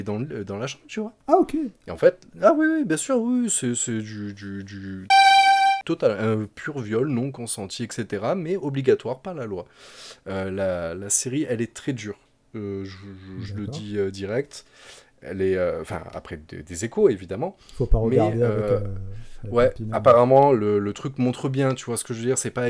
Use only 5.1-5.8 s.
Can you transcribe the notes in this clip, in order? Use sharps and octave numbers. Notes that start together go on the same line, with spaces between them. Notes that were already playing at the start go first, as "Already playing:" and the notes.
Already playing: G5